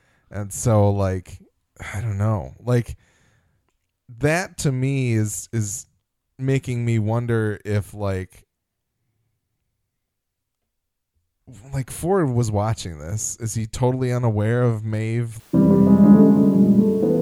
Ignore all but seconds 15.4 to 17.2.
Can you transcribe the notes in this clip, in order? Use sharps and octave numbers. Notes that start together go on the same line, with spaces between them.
F2 C3 E3 G3
G3
G#3
F#2 D3 F3 G#3
A3
G#3
G3
A#2 F3 G#3
A3
E3 B3